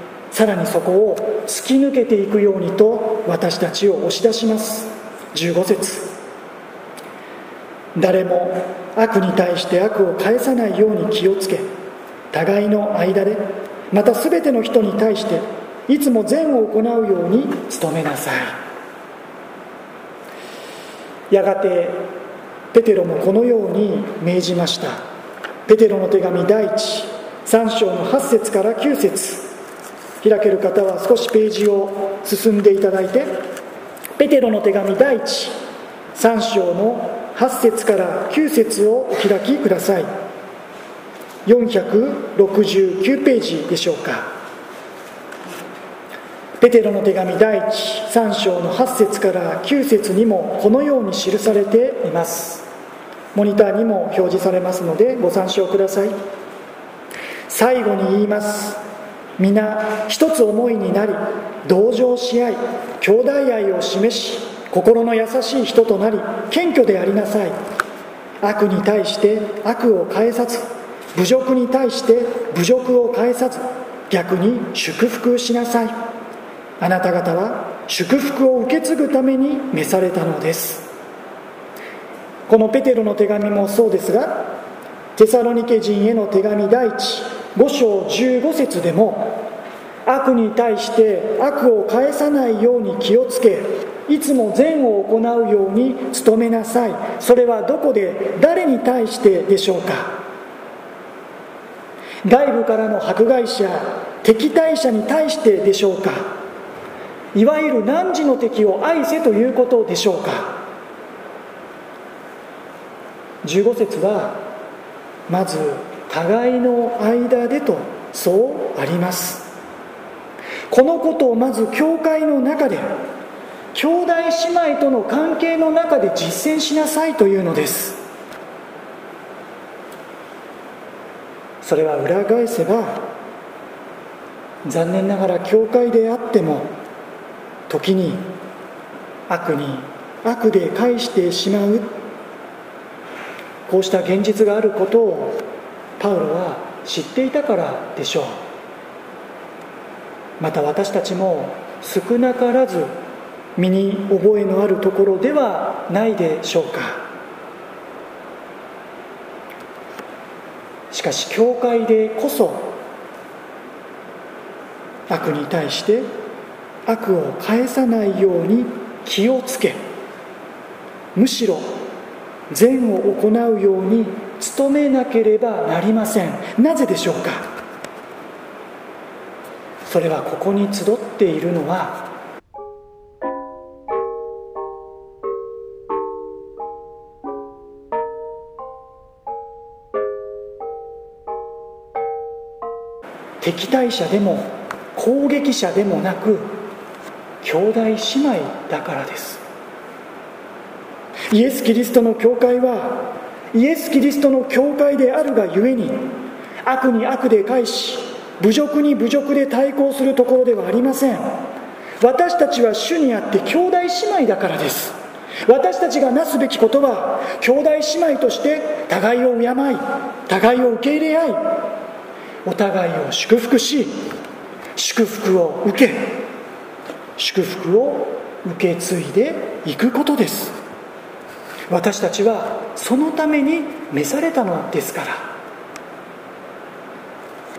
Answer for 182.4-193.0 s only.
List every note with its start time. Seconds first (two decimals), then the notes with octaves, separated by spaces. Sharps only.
182.54 G#4 C#5 G#5
183.22 C#4 F4 C5 D#5
183.88 G4 A#4 D#5 G#5
184.55 G4 A#4 D#5 G5 A#5
185.23 G4 A#4 C#5
185.89 D#4 G4 A#4
186.57 A#4 D#5 G#5 C6
187.24 C#4 F4 G#4 C#5
187.92 A#4 D#5 A#5
188.59 C5 G5 C6
189.27 A#4 C#5 G#5
189.94 G#4 C5 D#5
190.60 A#4 C#5 G5
191.27 G4 A#4 D#5 G#5 C6
191.95 A#4 C#5 G5
192.62 A#4 F5 C6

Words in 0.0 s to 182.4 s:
さらにそこを突き抜けていくようにと私たちを押し出します。15節 誰も悪に対して悪を返さないように気をつけ互いの間でまた全ての人に対していつも善を行うように努めなさい。やがてペテロもこのように命じました。ペテロの手紙第一 3章の8節から9節。開ける方は少しページを進んでいただいてペテロの手紙第一 3章の8節から9節をお開きください。469ページでしょうか。ペテロの手紙第13章の8節から9節にもこのように記されています。モニターにも表示されますのでご参照ください。最後に言います。皆一つ思いになり同情し合い兄弟愛を示し心の優しい人となり謙虚でありなさい。悪に対して悪を返さず侮辱に対して侮辱を返さず逆に祝福しなさい。あなた方は祝福を受け継ぐために召されたのです。このペテロの手紙もそうですがテサロニケ人への手紙第一 5章15節でも 悪に対して悪を返さないように気をつけいつも善を行うように努めなさい。それはどこで誰に対してでしょうか？外部からの迫害者敵対者に対してでしょうか？いわゆる汝の敵を愛せということでしょうか？15節は まず互いの間でとそうあります。このことをまず教会の中で兄弟姉妹との関係の中で実践しなさいというのです。それは裏返せば残念ながら教会であっても時に悪に悪で返してしまう。こうした現実があることをパウロは知っていたからでしょう。また私たちも少なからず身に覚えのあるところではないでしょうか。しかし教会でこそ悪に対して悪を返さないように気をつけむしろ善を行うように努めなければなりません。なぜでしょうか。それはここに集っているのは